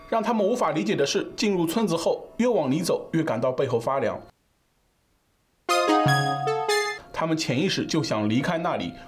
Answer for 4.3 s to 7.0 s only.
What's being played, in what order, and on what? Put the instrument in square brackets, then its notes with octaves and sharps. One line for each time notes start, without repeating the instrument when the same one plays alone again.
[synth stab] F4 C6 D#6 [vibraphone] C5 D#5
[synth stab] D#4 G#4 [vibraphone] F5 F#5 D#6
[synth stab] C#3 G#6
A4
G#4 A6 C7